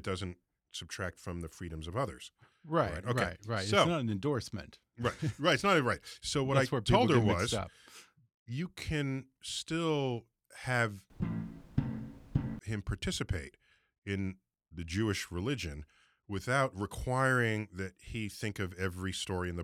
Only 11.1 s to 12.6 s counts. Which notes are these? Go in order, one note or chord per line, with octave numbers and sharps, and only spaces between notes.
A2 E3 A3 C#4
B2 A3 C#4
B2 A3 C#4